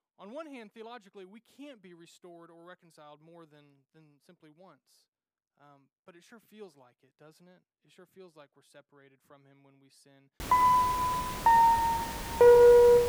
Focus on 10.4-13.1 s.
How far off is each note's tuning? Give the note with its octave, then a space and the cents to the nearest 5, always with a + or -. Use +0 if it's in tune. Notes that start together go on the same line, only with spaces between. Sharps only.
B5 +20
A#5 -25
B4 -45